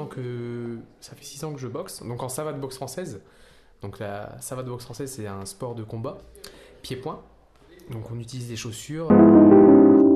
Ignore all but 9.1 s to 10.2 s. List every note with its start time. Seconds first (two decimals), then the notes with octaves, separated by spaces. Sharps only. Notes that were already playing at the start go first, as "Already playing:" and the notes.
Already playing: G#2 F3 G#3 B3
9.19 E4
9.35 D#4
9.51 G4
9.68 C#4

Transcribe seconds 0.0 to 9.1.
ans que ça fait six ans que je boxe. Donc en savate boxe française. Donc la savate boxe française, c'est un sport de combat pied-point. Donc on utilise des chaussures,